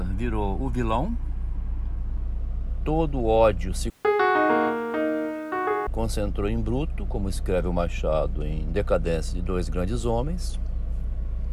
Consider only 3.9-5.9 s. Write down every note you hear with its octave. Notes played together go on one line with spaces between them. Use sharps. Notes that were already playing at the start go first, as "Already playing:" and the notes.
G#4
F#4
D#4
A#3
D#4
F#4
G#4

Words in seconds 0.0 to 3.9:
virou o vilão. Todo o ódio se